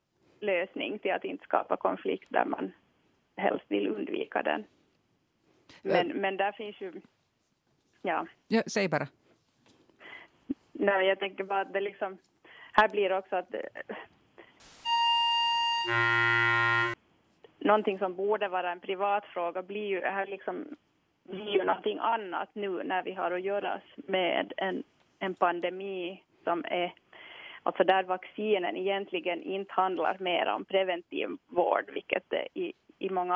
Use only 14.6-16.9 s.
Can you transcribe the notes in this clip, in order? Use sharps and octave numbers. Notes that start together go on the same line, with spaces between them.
A#5
A#2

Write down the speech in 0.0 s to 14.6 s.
lösning till att inte skapa konflikt där man helst vill undvika den. Men, ja. men där finns ju... Ja. ja säg bara. Nej, jag tänker bara att det liksom... Här blir det också att eh,